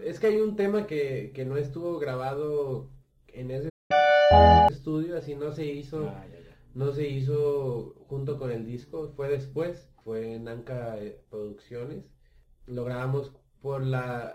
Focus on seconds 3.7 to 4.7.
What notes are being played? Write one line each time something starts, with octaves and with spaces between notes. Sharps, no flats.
D5 F#5
E2 G#3 F#5 G#5